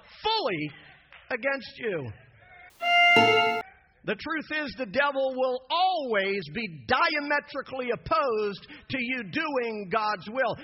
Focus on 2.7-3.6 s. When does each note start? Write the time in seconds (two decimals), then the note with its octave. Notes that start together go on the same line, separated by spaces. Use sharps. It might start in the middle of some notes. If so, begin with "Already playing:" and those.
2.82 F5
3.16 A4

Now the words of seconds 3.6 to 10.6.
The truth is, the devil will always be diametrically opposed to you doing God's will.